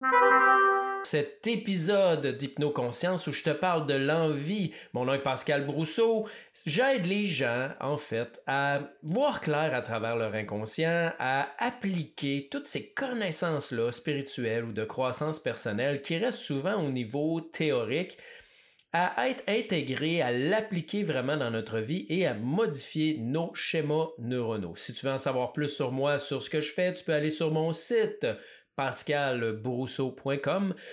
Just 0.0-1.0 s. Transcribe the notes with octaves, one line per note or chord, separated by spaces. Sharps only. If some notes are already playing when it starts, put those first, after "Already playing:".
C4
B4
G4
C4
G4